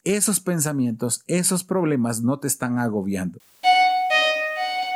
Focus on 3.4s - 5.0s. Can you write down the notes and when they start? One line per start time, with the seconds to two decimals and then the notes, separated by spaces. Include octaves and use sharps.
3.64 F#5
4.11 D#5
4.57 F#5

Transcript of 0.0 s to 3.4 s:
Esos pensamientos, esos problemas no te están agobiando.